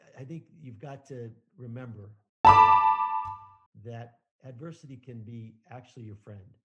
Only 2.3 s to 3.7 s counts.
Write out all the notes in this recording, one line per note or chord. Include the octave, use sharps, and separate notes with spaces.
A5 B5 D6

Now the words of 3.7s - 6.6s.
that adversity can be actually your friend.